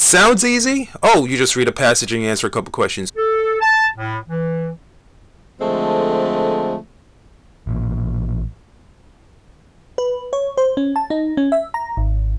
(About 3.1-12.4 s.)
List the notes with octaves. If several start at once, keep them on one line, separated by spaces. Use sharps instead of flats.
A4
A5
A2
E3
D3 F3 G#3 A3 C4
A1 A#2
B4
C#5
C5
C#4
A5
D#4
C#4
E5
A#5
G#1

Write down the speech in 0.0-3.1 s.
sounds easy. Oh, you just read a passage and you answer a couple questions,